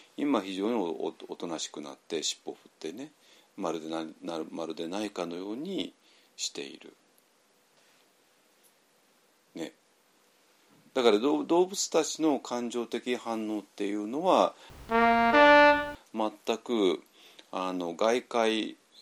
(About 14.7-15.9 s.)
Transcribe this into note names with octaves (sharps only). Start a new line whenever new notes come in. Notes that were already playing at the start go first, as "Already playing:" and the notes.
A#3
D4